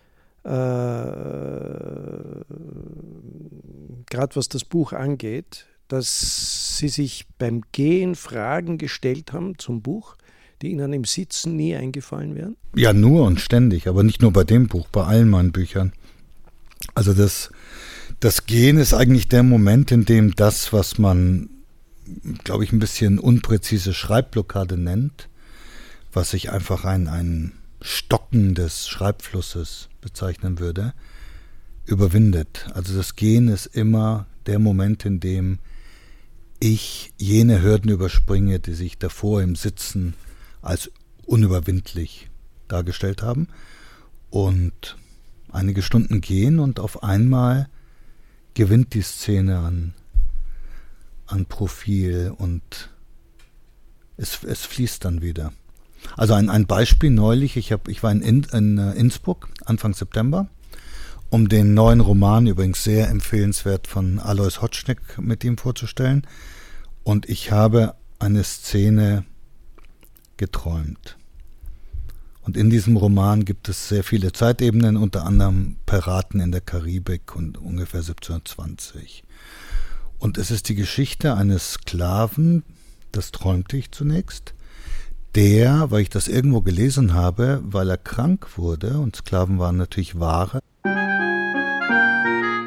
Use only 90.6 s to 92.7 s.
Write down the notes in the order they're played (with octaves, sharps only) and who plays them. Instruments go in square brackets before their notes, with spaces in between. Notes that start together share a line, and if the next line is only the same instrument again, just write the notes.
[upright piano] G3 [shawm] G5
[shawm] G#5
G5
[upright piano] F4 [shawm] G#5
[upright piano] C#4 [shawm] G#5
[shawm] F5
[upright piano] A#3 [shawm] G5
[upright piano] A#2 [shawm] A#4
[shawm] G#4